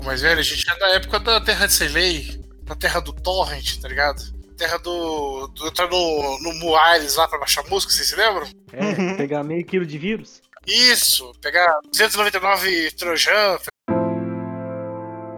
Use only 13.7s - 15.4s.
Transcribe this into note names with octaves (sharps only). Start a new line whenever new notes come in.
A2 F3 C4 E4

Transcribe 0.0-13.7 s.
mais velho, a gente é da época da Terra de Selei, da Terra do Torrent, tá ligado? Terra do. do entrar no, no Moares lá pra baixar música, vocês se lembram? É, pegar meio quilo de vírus. Isso, pegar 299 Trojan, tá